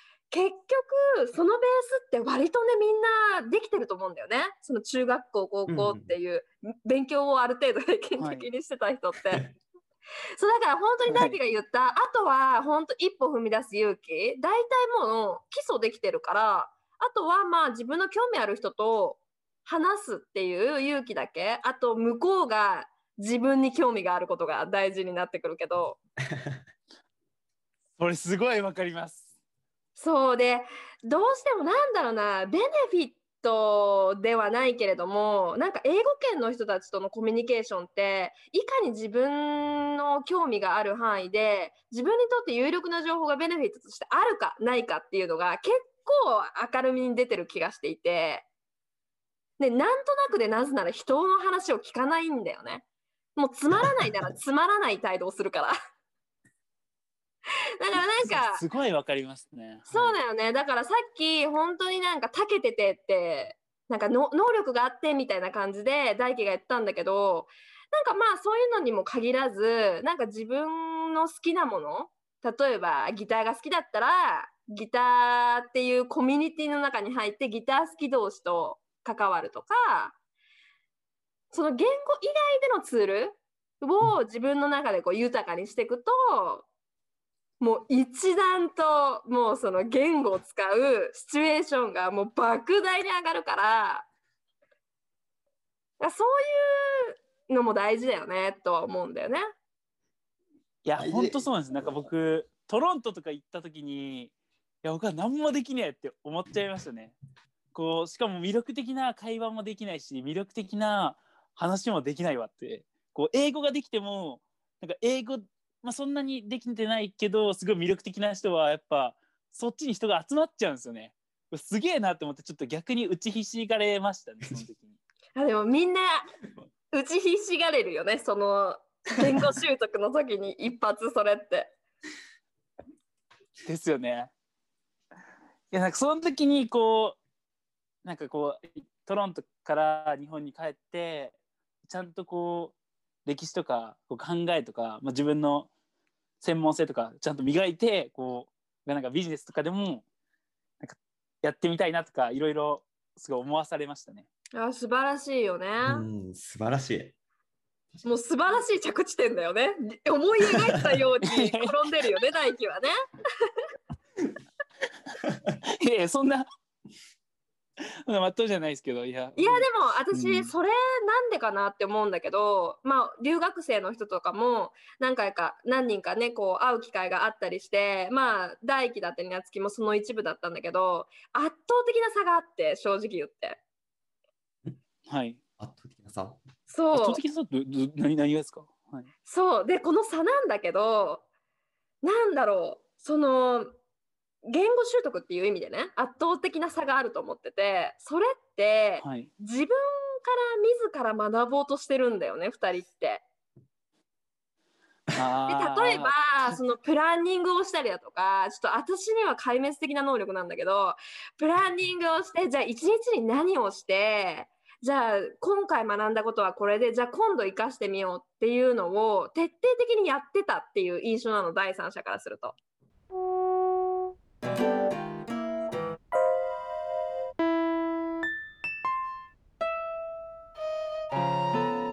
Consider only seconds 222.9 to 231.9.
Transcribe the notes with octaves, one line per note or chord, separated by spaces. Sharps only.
F#4
B2 E3 G3 G#3
G3 B3 C4 D4 G4 A4
D#3 G#3 F4 G4
A#3 E4
G#2 D#3 E3
C5 D#5 F5 B5
E4
A6
E7
C6
E5
D#5
C#3 F3 A#5
B3 A4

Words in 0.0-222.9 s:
結局そのベースって割とねみんなできてると思うんだよね。その中学校高校っていう勉強をある程度平均的にしてた人って。そうだから本当に大輝が言った、あとは本当一歩踏み出す勇気。大体もう基礎できてるからあとはまあ自分の興味ある人と話すっていう勇気だけ。あと向こうが自分に興味があることが大事になってくるけど。これすごいわかります。そうでどうしてもなんだろうなベネフィットではないけれどもなんか英語圏の人たちとのコミュニケーションっていかに自分の興味がある範囲で自分にとって有力な情報がベネフィットとしてあるかないかっていうのが結構明るみに出てる気がしていてでなんとなくでなぜなら人の話を聞かないんだよね。もうつまらないならつまらない態度をするから。だからなんかすごいわかりますね。そうだ。だよね。だからさっき本当になんか長けててって、なんかの能力があってみたいな感じで大輝が言ったんだけど、なんかまあそういうのにも限らず、なんか自分の好きなもの、例えばギターが好きだったら、ギターっていうコミュニティの中に入ってギター好き同士と関わるとか、その言語以外でのツールを自分の中でこう豊かにしていくと、もう一段ともうその言語を使うシチュエーションがもう莫大に上がるからそういうのも大事だよねとは思うんだよね。いや、本当そうなんです。なんか僕、トロントとか行った時に、いや、僕は何もできねえって思っちゃいましたね。こうしかも魅力的な会話もできないし魅力的な話もできないわってこう英語ができてもなんか英語、まあ、そんなにできてないけどすごい魅力的な人はやっぱそっちに人が集まっちゃうんですよね。すげえなと思ってちょっと逆に打ちひしがれましたね その時に。あでもみんな打ちひしがれるよねその言語習得の時に一発それって。ですよね。いやなんかその時にこうなんかこうトロントから日本に帰ってちゃんとこう歴史とかこう考えとか、まあ、自分の専門性とかちゃんと磨いてこうなんかビジネスとかでもなんかやってみたいなとかいろいろすごい思わされましたね。あ素晴らしいよね。うん、素晴らしい。もう素晴らしい着地点だよね。思い描いたように転んでるよね、大輝はね。いやいやそんなまっとうじゃないですけどいや。いやでも私、うん。それなんでかなって思うんだけどまあ留学生の人とかも何回か何人かねこう会う機会があったりしてまあ大輝だったり夏希もその一部だったんだけど圧倒的な差があって正直言って。はい。圧倒的なさ。そう。圧倒的なさどど何何がですか、はい、そう。でこの差なんだけどなんだろう。その言語習得っていう意味でね圧倒的な差があると思っててそれってはい。自分か ら自ら学ぼうとしてるんだよね2人って。で例えばそのプランニングをしたりだとかちょっと私には壊滅的な能力なんだけどプランニングをしてじゃあ一日に何をしてじゃあ今回学んだことはこれでじゃあ今度生かしてみようっていうのを徹底的にやってたっていう印象なの第三者からすると。